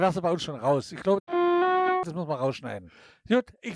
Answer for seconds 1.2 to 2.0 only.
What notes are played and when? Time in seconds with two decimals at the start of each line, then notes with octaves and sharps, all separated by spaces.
1.30 F4
1.62 F#4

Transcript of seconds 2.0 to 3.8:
das muss man rausschneiden. Gut, ich